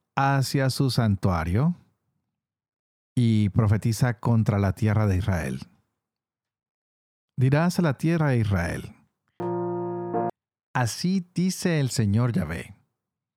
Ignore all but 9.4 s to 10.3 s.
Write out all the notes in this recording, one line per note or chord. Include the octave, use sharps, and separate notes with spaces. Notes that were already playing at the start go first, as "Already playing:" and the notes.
Already playing: A#2 F3 A#3 F4
A#2 F3 A#3 F4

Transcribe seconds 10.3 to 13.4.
así dice el Señor Yahvé.